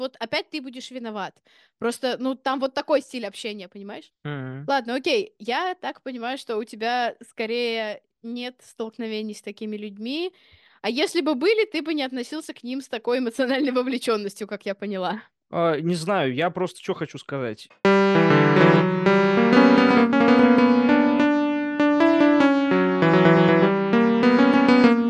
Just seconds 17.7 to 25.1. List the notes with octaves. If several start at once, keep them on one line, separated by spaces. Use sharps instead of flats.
G3
E3
D3
F#3
E3
F#3
G3
A#3
B3
C#4
B3
B3
A#3
C#4
A#3
B3
B3
A#3
B3
D4
D4
D4
E4
D4
C#4
F#3
E3
F#3
E3
F#3
E3
G3
A#3
B3
C#4
C#4
B3
A#3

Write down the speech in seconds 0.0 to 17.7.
вот опять ты будешь виноват. Просто, ну, там вот такой стиль общения, понимаешь? Мгм. Ладно, окей, я так понимаю, что у тебя скорее нет столкновений с такими людьми, а если бы были, ты бы не относился к ним с такой эмоциональной вовлеченностью, как я поняла. А, Не знаю, я просто что хочу сказать.